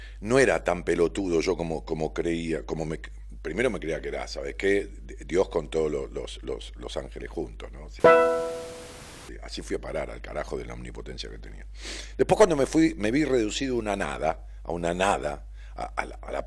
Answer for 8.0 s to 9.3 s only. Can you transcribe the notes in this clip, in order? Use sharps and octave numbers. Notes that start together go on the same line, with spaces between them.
B4 E5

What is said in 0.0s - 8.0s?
no era tan pelotudo yo como, como creía, como me, primero me creía que era, ¿sabes qué? Dios con todos los, los, ángeles juntos, ¿no?